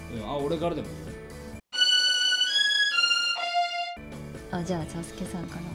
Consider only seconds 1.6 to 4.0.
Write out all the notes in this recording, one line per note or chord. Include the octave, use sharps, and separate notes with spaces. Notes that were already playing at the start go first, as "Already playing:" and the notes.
F#6
G#6
F6
F5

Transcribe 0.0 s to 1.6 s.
ん、あ俺からでもいいよ。